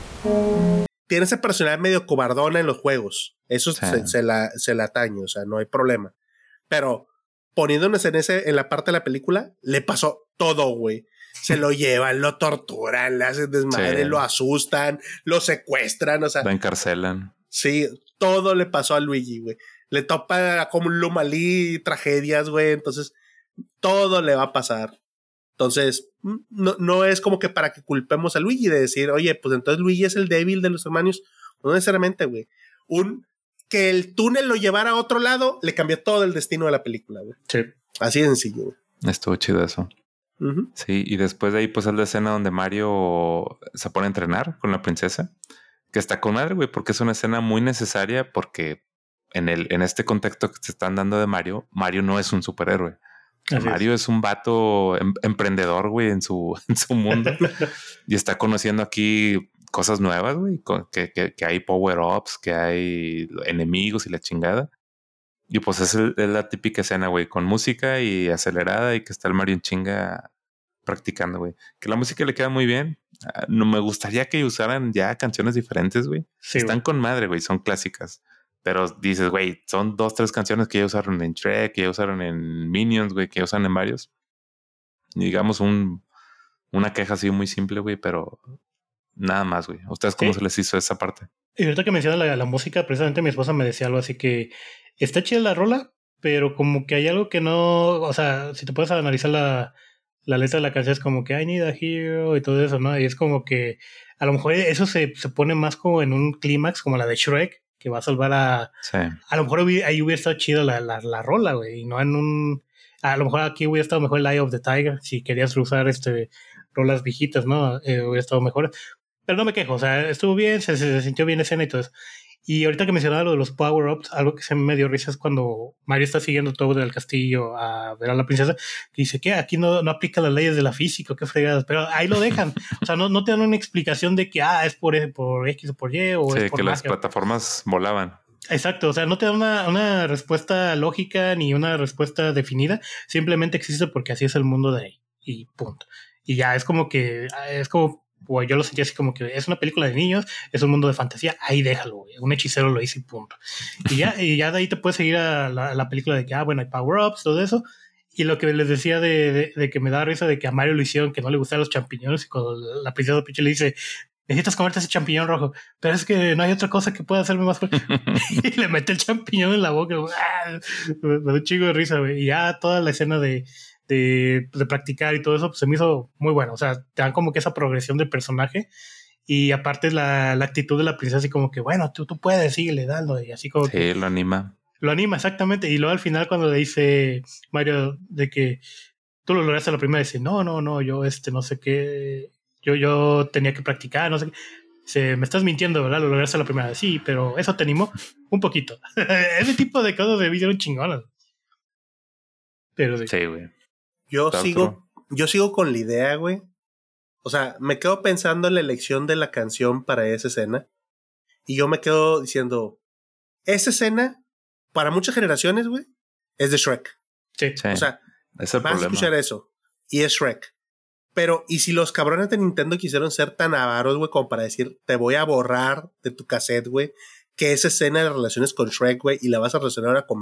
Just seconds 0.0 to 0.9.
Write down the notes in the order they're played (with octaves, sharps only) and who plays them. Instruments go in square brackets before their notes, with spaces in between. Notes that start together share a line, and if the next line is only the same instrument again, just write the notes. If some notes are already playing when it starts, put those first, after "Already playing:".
[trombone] G#3 [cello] A#3
[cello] F3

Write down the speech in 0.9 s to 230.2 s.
tiene esa personalidad medio cobardona en los juegos. Eso Sí. se, se la, se la atañe, o sea, no hay problema. Pero poniéndonos en ese, en la parte de la película, le pasó todo, güey. Se lo llevan, lo torturan, le hacen desmadre, Sí. lo asustan, lo secuestran, o sea, Lo encarcelan. Sí, todo le pasó a Luigi, güey. Le topa como un Lumalí tragedias, güey. Entonces, todo le va a pasar. Entonces, mm, no, no es como que para que culpemos a Luigi de decir, oye, pues entonces Luigi es el débil de los hermanos. No necesariamente, güey. Un que el túnel lo llevara a otro lado le cambió todo el destino de la película, güey. Sí. Así de sencillo, güey. Estuvo chido eso. Sí, y después de ahí, pues es la escena donde Mario se pone a entrenar con la princesa, que está con madre, güey, porque es una escena muy necesaria porque en, el, en este contexto que te están dando de Mario, Mario no es un superhéroe. Así es. Mario es. un vato em- emprendedor, güey, en su, en su mundo y está conociendo aquí cosas nuevas, güey, que, que, que hay power-ups, que hay enemigos y la chingada. Y pues es, el- es la típica escena, güey, con música y acelerada y que está el Mario en chinga practicando, güey. Que la música le queda muy bien. Ah, No me gustaría que usaran ya canciones diferentes, güey. Sí, Están güey. con madre, güey, son clásicas. Pero dices, güey, son dos, tres canciones que ya usaron en Shrek, que ya usaron en Minions, güey, que ya usan en varios. Digamos un, una queja así muy simple, güey, pero nada más, güey. ¿A ustedes cómo Sí. se les hizo esa parte? Y ahorita que mencionas la, la música, precisamente mi esposa me decía algo así que está chida la rola, pero como que hay algo que no, o sea, si te puedes analizar la, la letra de la canción es como que I need a hero y todo eso, ¿no? Y es como que a lo mejor eso se, se pone más como en un clímax como la de Shrek, que va a salvar a, Sí. a lo mejor ahí hubiera estado chido la, la, la rola, güey, y no en un... A lo mejor aquí hubiera estado mejor el Eye of the Tiger, si querías usar este rolas viejitas, ¿no? Eh, hubiera estado mejor. Pero no me quejo, o sea, estuvo bien, se, se- se sintió bien la escena y todo eso. Y ahorita que mencionaba lo de los power-ups, algo que se me dio risa es cuando Mario está siguiendo todo del castillo a ver a la princesa, que dice que aquí no, no aplica las leyes de la física, qué fregadas, pero ahí lo dejan. o sea, no, no te dan una explicación de que, ah, es por, por X o por Y o Sí, es por que las magia. plataformas volaban. Exacto, o sea, no te da una, una respuesta lógica ni una respuesta definida, simplemente existe porque así es el mundo de ahí y punto. Y ya es como que, es como, o yo lo sentí así como que es una película de niños, es un mundo de fantasía, ahí déjalo, güey. un hechicero lo hizo y punto. Y ya, y ya de ahí te puedes seguir a la, a la película de que, ah, bueno, hay power-ups, todo eso. Y lo que les decía de, de- de que me da risa de que a Mario lo hicieron, que no le gustaban los champiñones, y cuando la princesa Peach le dice, necesitas comerte ese champiñón rojo, pero es que no hay otra cosa que pueda hacerme más fuerte. y le mete el champiñón en la boca. ¡Ah! Me me da un chingo de risa, güey. Y ya toda la escena de, de, de practicar y todo eso pues, se me hizo muy bueno. O sea, te dan como que esa progresión del personaje. Y aparte la, la actitud de la princesa, así como que, bueno, tú, tú puedes, síguele dando. Y así como que Sí, lo anima. lo anima exactamente. Y luego al final, cuando le dice Mario de que tú lo lograste la primera, dice, no, no, no, yo este, no sé qué, yo, yo tenía que practicar, no sé qué. Dice, me estás mintiendo, ¿verdad? Lo lograste la primera. Sí, pero eso te animó un poquito. Ese tipo de cosas de video chingonas. Pero sí. Sí, güey. Yo Está sigo, yo sigo con la idea, güey. O sea, me quedo pensando en la elección de la canción para esa escena. Y yo me quedo diciendo, esa escena, para muchas generaciones, güey, es de Shrek. Sí. Sí. O sea, es el vas a escuchar eso. Y es Shrek. Pero, ¿y si los cabrones de Nintendo quisieron ser tan avaros, güey, como para decir, te voy a borrar de tu cassette, güey, que esa escena de relaciones con Shrek, güey, y la vas a relacionar ahora con